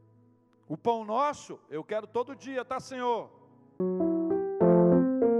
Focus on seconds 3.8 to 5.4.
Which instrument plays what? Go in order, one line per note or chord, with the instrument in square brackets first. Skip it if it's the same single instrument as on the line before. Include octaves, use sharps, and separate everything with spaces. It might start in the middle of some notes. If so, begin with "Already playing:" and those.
Already playing: [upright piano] F#3
E4
G4
[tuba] F3 [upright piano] A3
[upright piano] C4
A#3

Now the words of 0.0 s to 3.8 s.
O pão nosso, eu quero todo dia, tá, Senhor?